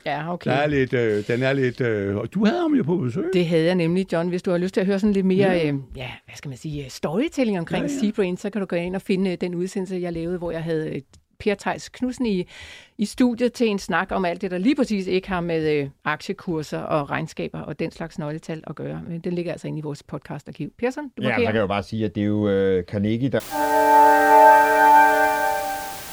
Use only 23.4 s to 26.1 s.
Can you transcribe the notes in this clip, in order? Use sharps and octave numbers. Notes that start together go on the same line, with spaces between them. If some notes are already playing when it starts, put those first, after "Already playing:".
D4 A4 D#5 G5 A5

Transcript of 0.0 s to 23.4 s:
ja, okay. der er lidt, øh, den er lidt... Øh, du havde ham jo på besøg. Det havde jeg nemlig, John. Hvis du har lyst til at høre sådan lidt mere, ja, øh, ja hvad skal man sige, storytelling omkring ja, ja. Seabrain, så kan du gå ind og finde øh, den udsendelse, jeg lavede, hvor jeg havde Per Theis Knudsen i, i studiet til en snak om alt det, der lige præcis ikke har med øh, aktiekurser og regnskaber og den slags nøgletal at gøre. Men den ligger altså inde i vores podcastarkiv. Persson, du Ja, man kan jo bare sige, at det er jo øh, Carnegie, der